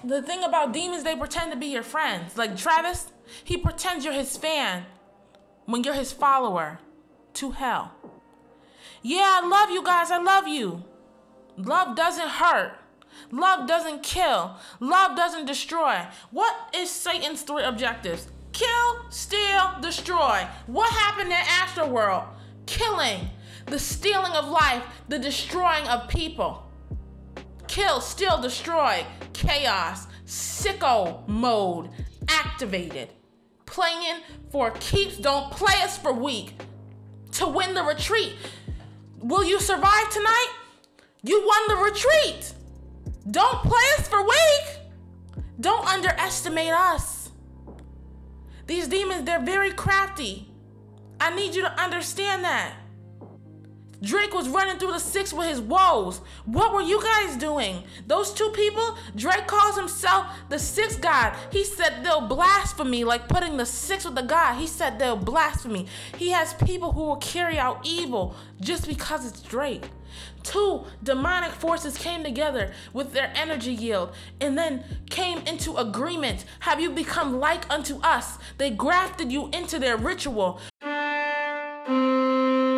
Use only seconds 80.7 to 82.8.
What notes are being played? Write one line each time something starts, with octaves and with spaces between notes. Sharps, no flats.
D4
C4